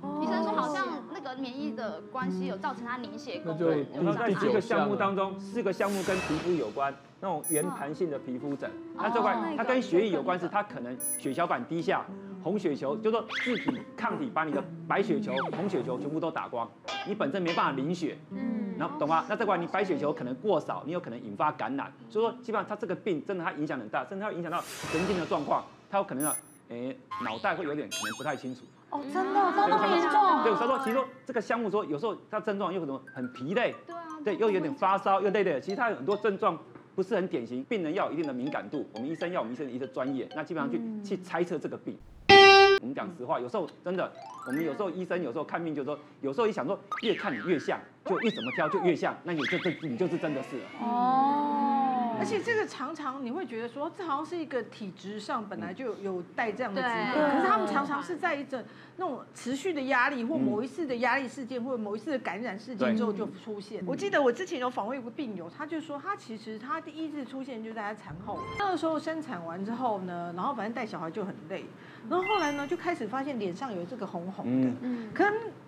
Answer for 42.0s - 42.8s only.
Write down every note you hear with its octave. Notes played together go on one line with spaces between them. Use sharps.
G4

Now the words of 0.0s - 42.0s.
医生说好像那个免疫的关系有造成他凝血功能。对，那在这个项目当中，四个项目跟皮肤有关，那种圆盘性的皮肤疹，那这块它跟血液有关，是它可能血小板低下，红血球就说自体抗体把你的白血球、红血球全部都打光，你本身没办法凝血，嗯，然后懂吗？那这块你白血球可能过少，你有可能引发感染，所以说基本上它这个病真的它影响很大，甚至它会影响到神经的状况，它有可能脑袋会有点可能不太清楚哦，真的这么严重？对，所以说其实说这个项目说有时候它症状又可能很疲累，对啊，对，又有点发烧又累累的，其实它有很多症状不是很典型，病人要有一定的敏感度，我们医生要我们医生的一个专业，那基本上去去猜测这个病。